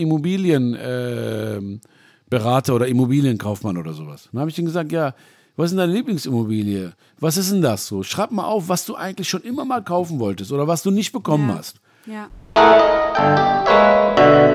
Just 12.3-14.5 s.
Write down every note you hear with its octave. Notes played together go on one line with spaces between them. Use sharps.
A3 E4 G#4 A#4 F#5
D#5
G1 A4 G5
G4
G#3 A#3 B4 C#5 E5
B2 D3 F#4 E5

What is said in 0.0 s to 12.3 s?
Immobilienberater äh, oder Immobilienkaufmann oder sowas. Dann habe ich ihm gesagt, ja, was ist denn deine Lieblingsimmobilie? Was ist denn das so? Schreib mal auf, was du eigentlich schon immer mal kaufen wolltest oder was du nicht bekommen ja. hast. Ja.